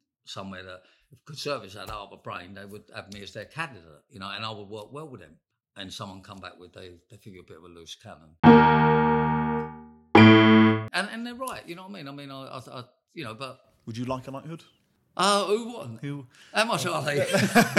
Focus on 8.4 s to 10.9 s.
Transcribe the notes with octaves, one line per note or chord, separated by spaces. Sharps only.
D#2 A#3
A2 D7